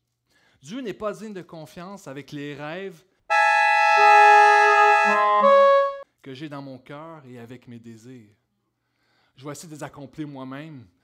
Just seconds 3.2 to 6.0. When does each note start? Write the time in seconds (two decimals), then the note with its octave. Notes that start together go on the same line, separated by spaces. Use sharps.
3.30 E5 G#5 A5
3.98 G#4
5.07 G#3
5.43 C#5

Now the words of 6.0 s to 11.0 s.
que j'ai dans mon cœur et avec mes désirs. Je vais essayer de les accomplir moi-même,